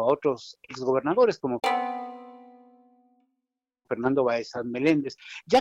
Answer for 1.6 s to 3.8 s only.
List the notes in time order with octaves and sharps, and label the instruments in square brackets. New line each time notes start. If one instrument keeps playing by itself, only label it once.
[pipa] B3 C4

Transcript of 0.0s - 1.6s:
otros exgobernadores como